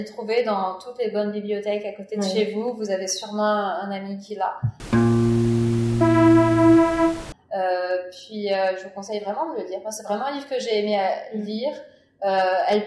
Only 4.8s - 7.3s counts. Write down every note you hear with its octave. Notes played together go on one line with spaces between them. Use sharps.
A#2
E4